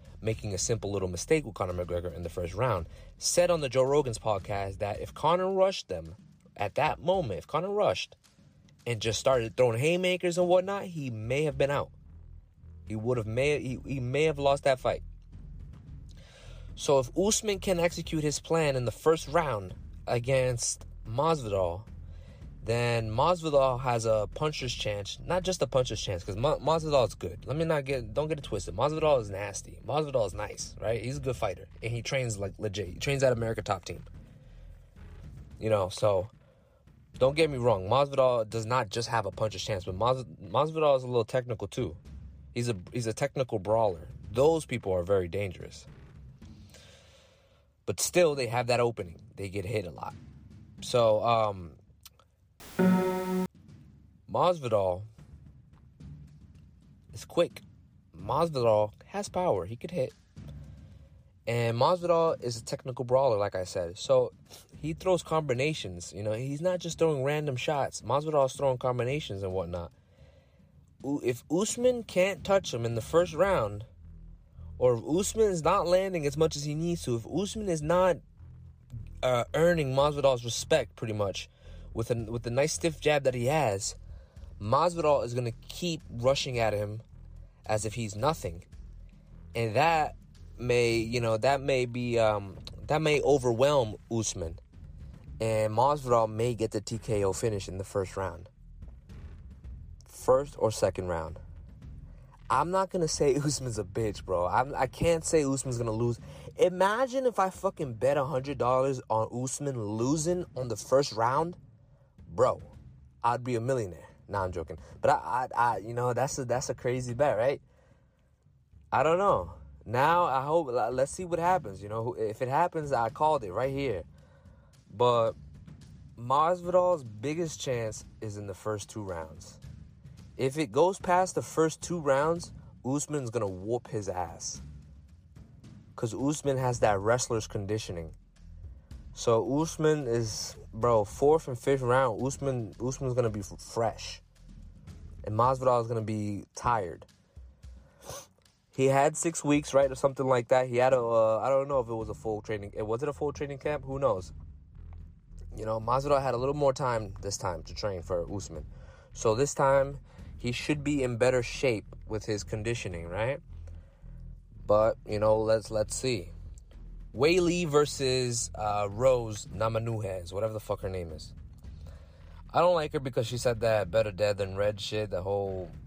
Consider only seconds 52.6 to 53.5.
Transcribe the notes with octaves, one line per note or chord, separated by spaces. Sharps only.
F#3